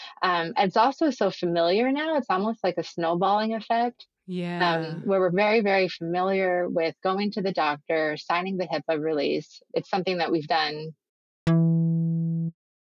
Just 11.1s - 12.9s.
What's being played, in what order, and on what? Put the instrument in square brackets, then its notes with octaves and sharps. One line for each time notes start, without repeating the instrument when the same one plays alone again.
[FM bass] E3